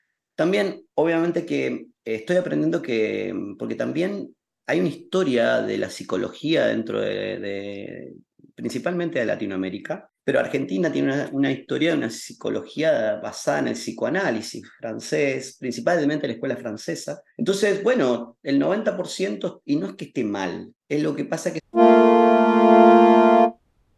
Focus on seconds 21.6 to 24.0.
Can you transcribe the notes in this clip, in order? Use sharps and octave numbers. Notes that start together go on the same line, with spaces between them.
A3 A#3 F4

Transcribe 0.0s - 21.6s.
también obviamente que estoy aprendiendo que, porque también hay una historia de la psicología dentro de, principalmente de Latinoamérica, pero Argentina tiene una, historia de una psicología basada en el psicoanálisis francés, principalmente la escuela francesa. Entonces, bueno, el 90%, y no es que esté mal, es lo que pasa que